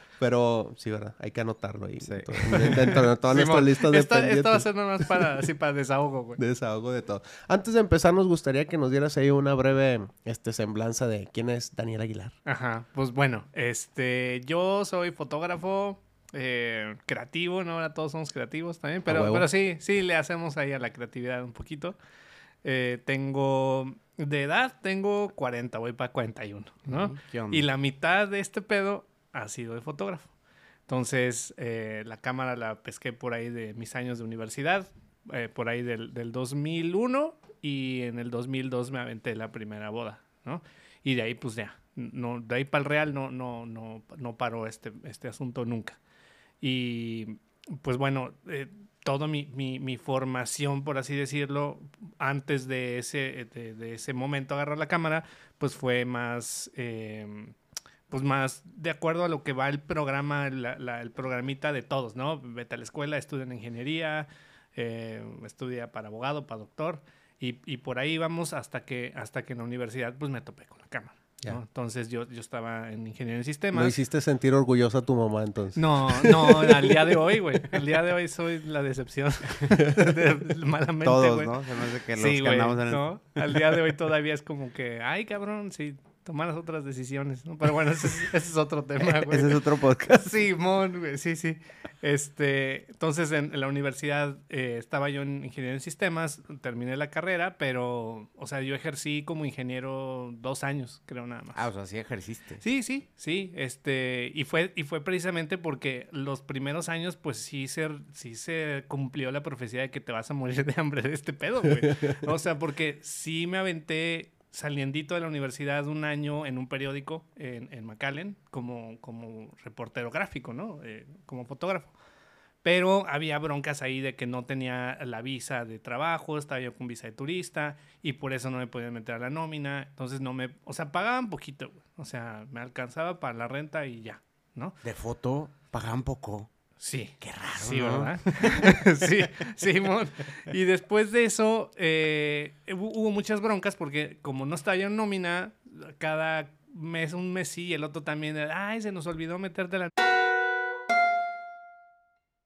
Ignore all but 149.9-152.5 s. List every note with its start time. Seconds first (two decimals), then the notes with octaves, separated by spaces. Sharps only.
149.97 F#4 A#4 B4
150.89 F5